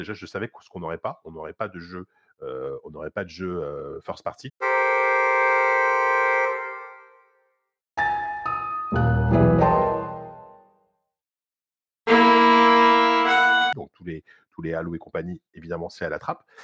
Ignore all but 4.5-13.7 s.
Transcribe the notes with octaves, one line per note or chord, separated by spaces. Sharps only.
G4 A4 A#4 C5
G#5 A6
D#6
D#1 D#2 F#6
B1 E3 G3 G#4 B4 E5
A#4 C#5 D#5 G5 A5 C6
A#3 E4
F#5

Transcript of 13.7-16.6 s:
Donc tous les tous les Halo et compagnie, évidemment, c'est à la trappe.